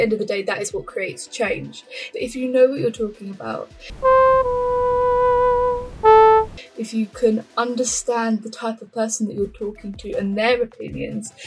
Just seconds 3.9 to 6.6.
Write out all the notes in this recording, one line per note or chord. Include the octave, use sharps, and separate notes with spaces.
C5
B4
A4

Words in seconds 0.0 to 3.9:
end of the day, that is what creates change. But if you know what you're talking about,